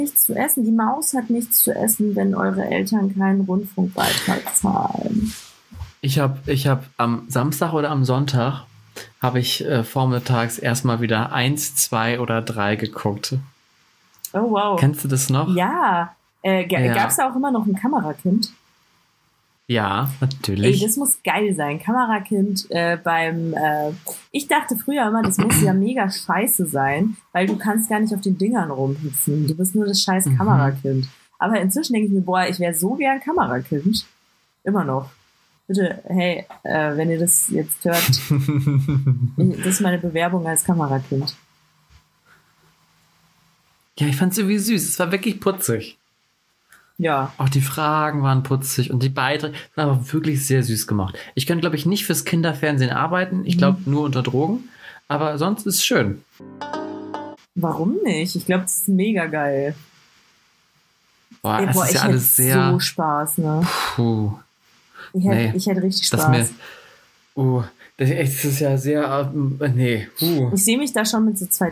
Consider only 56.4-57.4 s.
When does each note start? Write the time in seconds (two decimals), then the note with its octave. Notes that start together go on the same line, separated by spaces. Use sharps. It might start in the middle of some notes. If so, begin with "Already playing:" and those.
Already playing: G2 D3 G3 C4
56.61 D4
56.73 G#2 D#3 G#3 C#4 D#4 F#4
57.14 D4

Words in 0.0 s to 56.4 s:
nichts zu essen. Die Maus hat nichts zu essen, wenn eure Eltern keinen Rundfunkbeitrag zahlen. Ich habe ich hab am Samstag oder am Sonntag habe ich äh, vormittags erstmal wieder eins, zwei oder drei geguckt. Oh wow. Kennst du das noch? ja. Äh, Ja. Gab es da auch immer noch ein Kamerakind? Ja, Ey, natürlich. das muss geil sein. Kamerakind äh, beim. Äh, ich dachte früher immer, das muss ja mega scheiße sein, weil du kannst gar nicht auf den Dingern rumhüpfen. Du bist nur das scheiß Mhm. Kamerakind. Aber inzwischen denke ich mir, boah, ich wäre so gern Kamerakind. Immer noch. Bitte, hey, äh, wenn ihr das jetzt hört, das ist meine Bewerbung als Kamerakind. ja, ich fand es irgendwie süß. Es war wirklich putzig. Ja, Auch die Fragen waren putzig und die Beiträge waren aber wirklich sehr süß gemacht. Ich könnte, glaube ich, nicht fürs Kinderfernsehen arbeiten. Ich glaube nur unter Drogen. Aber sonst ist es schön.